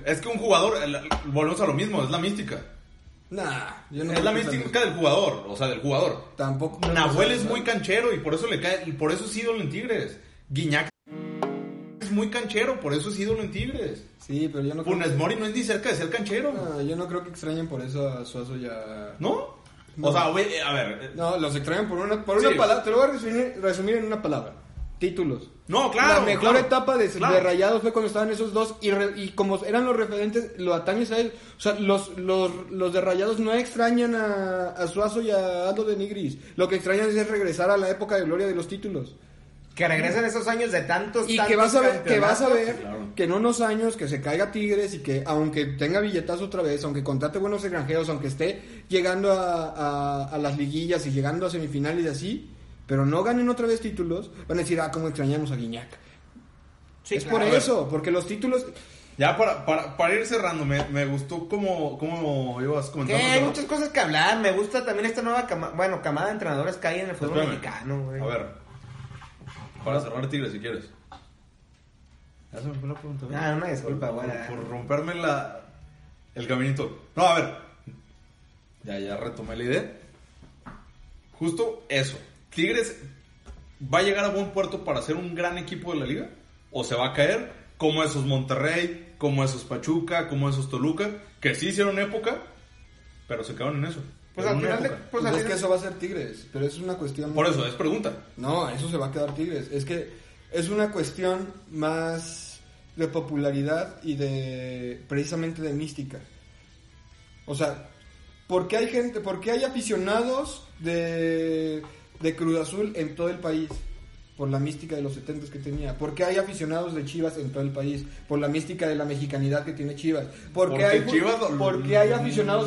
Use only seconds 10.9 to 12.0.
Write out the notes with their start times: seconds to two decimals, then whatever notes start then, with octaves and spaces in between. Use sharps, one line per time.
11.08 D#3 F#3 A#3
11.43 C#3